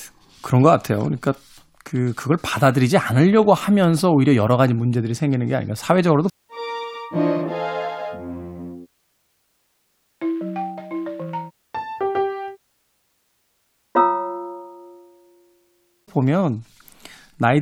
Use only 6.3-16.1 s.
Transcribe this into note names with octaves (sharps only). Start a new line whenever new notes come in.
A#4 A#5 D6
E3 F3 D4 C5 C#5 D#5
A4 C5 D#5 F5 G#5
F2
E4
F#3
G5
D#5
E4
D5
E3
A#5
A5
G4
G4
F4 C#5 F5 A#5 D#6 E6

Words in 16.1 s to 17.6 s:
보면 나이